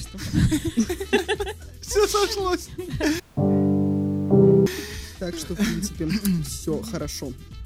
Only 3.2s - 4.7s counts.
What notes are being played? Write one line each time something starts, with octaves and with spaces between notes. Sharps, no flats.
G2 D3 G3
E2 C3 G3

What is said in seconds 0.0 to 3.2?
что... Все сошлось.